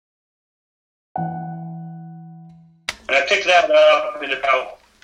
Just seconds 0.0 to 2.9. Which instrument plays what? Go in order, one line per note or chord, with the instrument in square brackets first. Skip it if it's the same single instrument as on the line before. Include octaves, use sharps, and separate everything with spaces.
[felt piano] E3 F#5